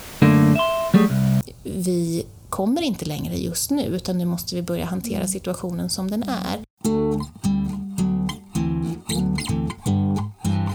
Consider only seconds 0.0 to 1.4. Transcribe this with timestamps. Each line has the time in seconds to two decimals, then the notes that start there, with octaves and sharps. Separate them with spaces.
0.22 F#2 D3 A3 A#3 D4
0.56 E5 C6
0.94 F#3 G3 A3 G#4
1.10 C2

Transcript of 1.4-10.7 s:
vi kommer inte längre just nu, utan nu måste vi börja hantera mm. situationen som den är.